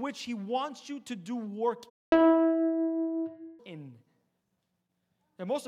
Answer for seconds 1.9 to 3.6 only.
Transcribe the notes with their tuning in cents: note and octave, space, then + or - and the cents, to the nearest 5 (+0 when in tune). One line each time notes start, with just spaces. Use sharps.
E4 -15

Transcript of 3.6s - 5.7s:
in. And most